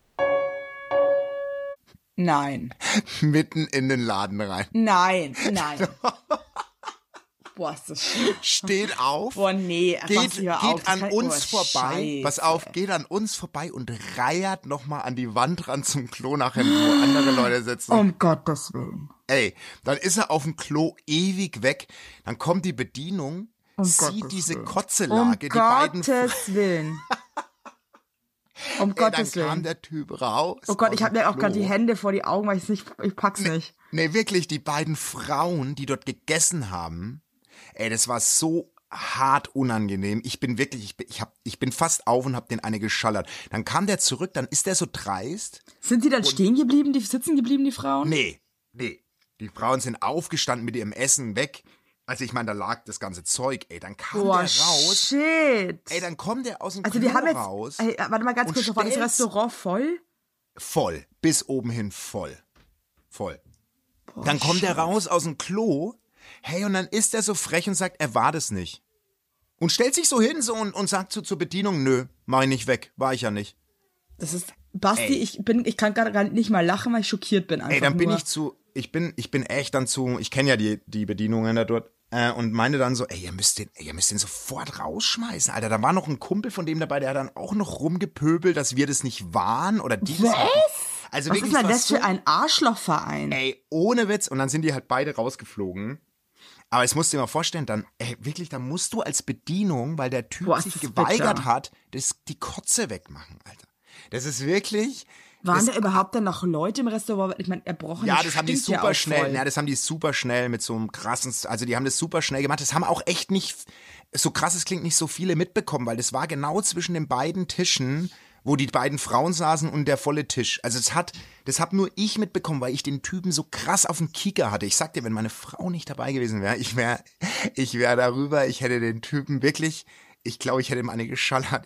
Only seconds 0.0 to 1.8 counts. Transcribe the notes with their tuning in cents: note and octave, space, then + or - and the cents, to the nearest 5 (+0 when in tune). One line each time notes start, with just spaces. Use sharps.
C#5 +5
C#5 +20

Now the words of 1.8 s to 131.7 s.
Nein. Mitten in den Laden rein. Nein, nein. Boah, ist das schlimm. Steht auf. Boah, nee, geht, auf, geht das an uns oh, vorbei, Scheiße. pass auf, geht an uns vorbei und reiert nochmal an die Wand ran zum Klo nachher, wo andere Leute sitzen. Um Gottes Willen. Ey, dann ist er auf dem Klo ewig weg, dann kommt die Bedienung, sieht Gottes diese Willen. Kotzelage, Um die beiden, Gottes Willen. Um ey, dann Gottes kam Willen. der Typ raus. Oh Gott, ich habe mir auch gerade die Hände vor die Augen, weil ich nicht, ich pack's nicht. Nee, wirklich, die beiden Frauen, die dort gegessen haben, ey, das war so hart unangenehm. Ich bin wirklich, ich bin, ich, hab, ich bin fast auf und hab den eine geschallert. Dann kam der zurück, dann ist der so dreist. Sind sie dann stehen geblieben, die sitzen geblieben, die Frauen? Nee, nee. Die Frauen sind aufgestanden mit ihrem Essen weg. Also ich meine, da lag das ganze Zeug, ey. Dann kam Boah, der raus. shit. Ey, dann kommt der aus dem also Klo die haben jetzt, raus. ey, warte mal ganz kurz, war das Restaurant voll? Voll. Bis oben hin voll. Voll. dann kommt er raus aus dem Klo. Hey, und dann ist er so frech und sagt, er war das nicht. Und stellt sich so hin so und, und sagt so zur Bedienung, nö, mach ich nicht weg, war ich ja nicht. Das ist, Basti, Ey. ich bin, ich kann gerade gar nicht mal lachen, weil ich schockiert bin einfach Ey, dann bin nur. ich zu, ich bin, ich bin echt dann zu, ich kenne ja die, die Bedienungen da dort, äh, und meine dann so, ey, ihr müsst den, ey, ihr müsst den sofort rausschmeißen, Alter. Da war noch ein Kumpel von dem dabei, der hat dann auch noch rumgepöbelt, dass wir das nicht waren oder dieses. Was? Also Was wirklich, ist denn das für ein Arschlochverein? Ey, ohne Witz. Und dann sind die halt beide rausgeflogen. Aber es musst du dir mal vorstellen, dann, ey, wirklich, da musst du als Bedienung, weil der Typ Boah, sich geweigert bitter. hat, das, die Kotze wegmachen, Alter. Das ist wirklich. Waren da überhaupt dann noch Leute im Restaurant? Ich meine, erbrochen ja, das haben die ja super auch schnell, ja, das haben die super schnell mit so einem krassen, also die haben das super schnell gemacht. Das haben auch echt nicht, so krass es klingt, nicht so viele mitbekommen, weil das war genau zwischen den beiden Tischen, wo die beiden Frauen saßen und der volle Tisch. Also es hat, das hab nur ich mitbekommen, weil ich den Typen so krass auf dem Kieker hatte. Ich sag dir, wenn meine Frau nicht dabei gewesen wäre, ich wäre, ich wäre darüber, ich hätte den Typen wirklich, ich glaube, ich hätte ihm eine geschallert.